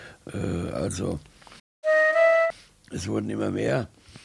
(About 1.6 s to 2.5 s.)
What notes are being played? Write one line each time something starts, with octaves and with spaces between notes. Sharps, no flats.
D#5
E5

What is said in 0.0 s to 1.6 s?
Äh, also